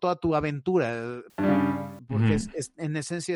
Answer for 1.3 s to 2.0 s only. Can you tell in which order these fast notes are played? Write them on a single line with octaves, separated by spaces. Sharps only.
G2 G3 C#3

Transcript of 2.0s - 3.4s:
porque es, en esencia